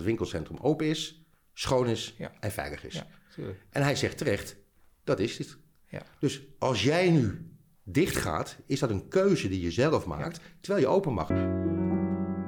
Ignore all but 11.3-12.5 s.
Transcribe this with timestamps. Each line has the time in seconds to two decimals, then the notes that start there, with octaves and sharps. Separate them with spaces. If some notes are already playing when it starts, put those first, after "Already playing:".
Already playing: F#2 C#4 E4
11.65 E3
11.77 F#3
11.91 E3 G3